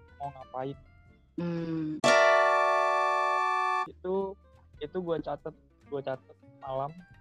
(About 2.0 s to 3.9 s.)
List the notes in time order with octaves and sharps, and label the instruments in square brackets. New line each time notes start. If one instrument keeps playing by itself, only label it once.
[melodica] F#4 A5 D6 [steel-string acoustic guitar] A#4 D5 E5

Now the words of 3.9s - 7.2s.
Itu itu gue catat gue catat malam